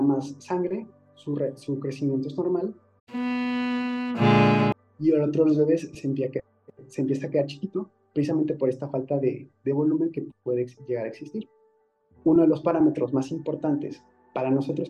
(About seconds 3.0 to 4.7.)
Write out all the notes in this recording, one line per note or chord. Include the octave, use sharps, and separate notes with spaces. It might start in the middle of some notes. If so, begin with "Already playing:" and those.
B3
A#2 D3 G#3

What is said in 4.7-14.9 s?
y el otro de los bebés se empieza, se empieza a quedar chiquito, precisamente por esta falta de, de volumen que puede llegar a existir. Uno de los parámetros más importantes para nosotros